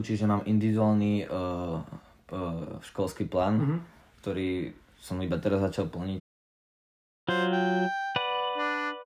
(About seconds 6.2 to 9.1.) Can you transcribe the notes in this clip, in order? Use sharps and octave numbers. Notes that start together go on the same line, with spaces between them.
F#3 F4 C5
G5
B4 D5 F#5
D4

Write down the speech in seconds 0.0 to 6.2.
čiže mám individuálny uh, uh, školský plán, uh-huh. ktorý som iba teraz začal plniť,